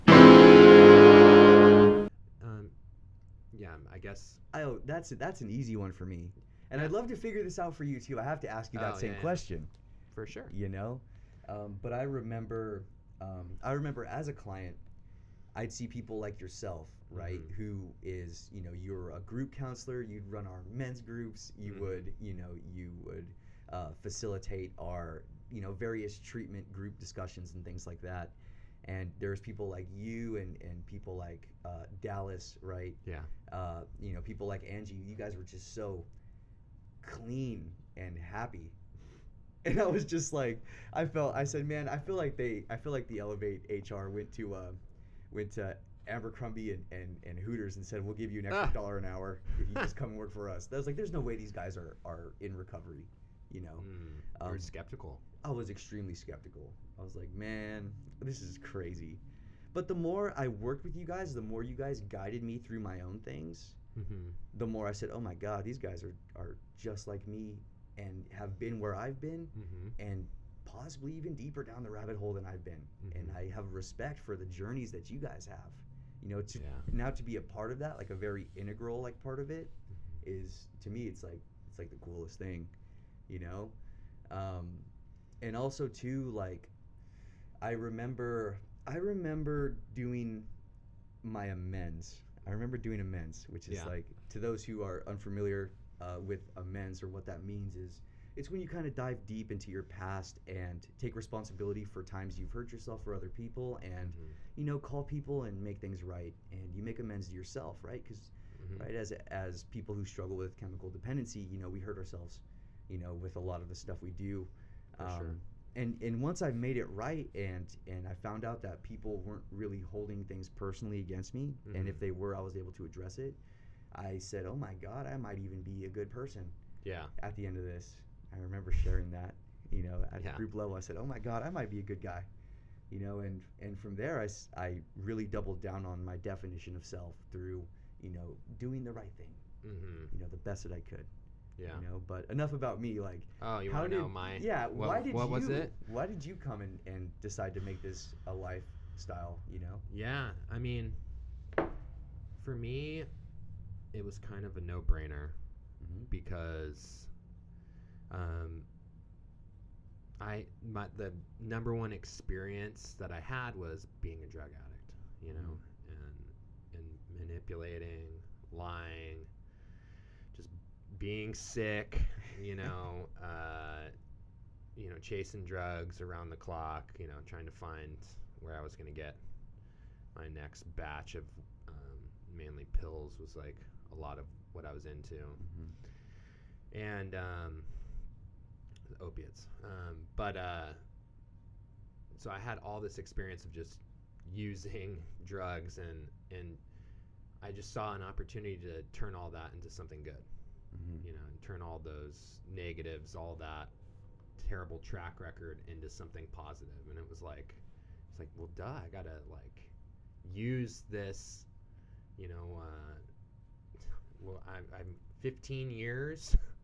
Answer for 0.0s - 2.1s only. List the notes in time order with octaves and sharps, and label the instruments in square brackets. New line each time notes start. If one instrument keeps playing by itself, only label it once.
[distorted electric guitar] G#2 [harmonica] D3 G#3 [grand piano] E3 C4 [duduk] F4